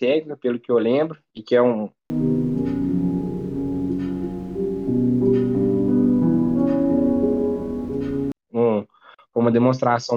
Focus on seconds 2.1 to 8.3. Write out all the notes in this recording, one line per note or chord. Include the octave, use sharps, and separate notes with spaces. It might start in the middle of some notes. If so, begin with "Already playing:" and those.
Already playing: D#3 B3
C3
F#2
F3
C#3
F#2
F4
F4
G3
B2
G3
G2
B3
E3
C#4
E2
G#3
E2
C#3